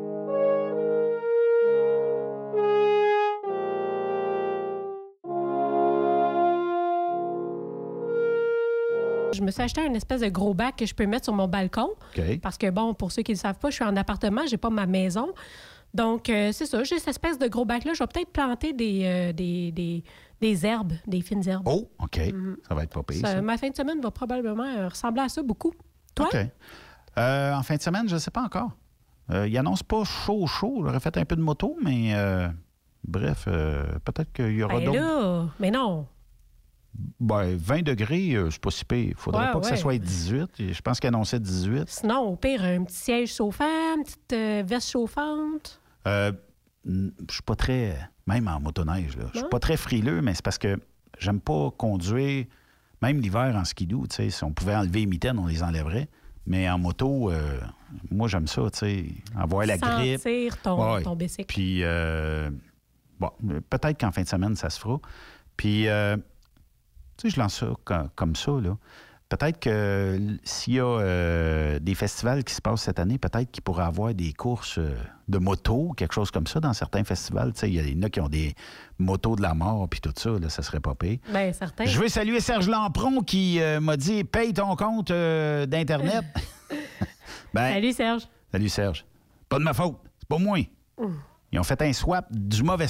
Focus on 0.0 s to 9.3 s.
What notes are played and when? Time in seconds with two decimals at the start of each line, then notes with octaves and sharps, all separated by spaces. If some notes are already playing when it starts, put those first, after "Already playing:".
Already playing: D#3 G#3
0.28 C#5
0.73 A#4
1.63 C#3 G#3
2.55 G#4
3.44 A#2 F3 G#3 G4
5.26 C#3 G#3 F4
7.07 C#3 F3 A#3
7.98 A#4
8.89 C3 F3 G#3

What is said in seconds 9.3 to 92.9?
Je me suis acheté un espèce de gros bac que je peux mettre sur mon balcon. OK. Parce que, bon, pour ceux qui ne le savent pas, je suis en appartement, j'ai pas ma maison. Donc, euh, c'est ça, j'ai cette espèce de gros bac-là. Je vais peut-être planter des, euh, des, des, des herbes, des fines herbes. Oh, OK. Mhm. Ça va être pas pire. Ça, ça. ma fin de semaine va probablement ressembler à ça beaucoup. Toi? OK. En fin de semaine, je ne sais pas encore. Euh, il annonce pas chaud, chaud. J'aurais fait un peu de moto, mais euh, bref, euh, peut-être qu'il y aura Ben d'autres. mais non. Ben, 20 degrés, euh, c'est pas si pire. Il faudrait Ouais, pas que ça soit 18. Et Je pense qu'il annonçait 18. Sinon, au pire, un petit siège chauffant, une petite veste chauffante. Euh, je suis pas très. Même en motoneige. Je suis pas très frileux, mais c'est parce que j'aime pas conduire, même l'hiver en skidoo. Si on pouvait enlever les mitaines, on les enlèverait. Mais en moto, euh, moi, j'aime ça, tu sais, avoir la grippe. Sentir ton, Ouais. ton bicycle. Puis, euh, Bon, peut-être qu'en fin de semaine, ça se fera. Puis, euh, tu sais, je lance ça co- comme, ça, là. Peut-être que s'il y a euh, des festivals qui se passent cette année, peut-être qu'il pourrait avoir des courses euh, de moto, quelque chose comme ça dans certains festivals. Il y en a qui ont des motos de la mort, puis tout ça, là, ça serait pas pire. Ben, certain. Je veux saluer Serge Lampron qui euh, m'a dit paye ton compte euh, d'Internet. ben, Salut, Serge. Salut Serge. Pas de ma faute. C'est pas moi. Ils ont fait un swap, du mauvais